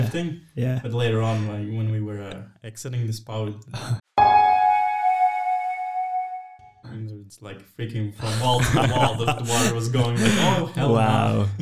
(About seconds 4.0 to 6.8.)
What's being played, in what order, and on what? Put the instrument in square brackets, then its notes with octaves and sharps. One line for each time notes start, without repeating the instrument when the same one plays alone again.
[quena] F#5 [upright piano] G#5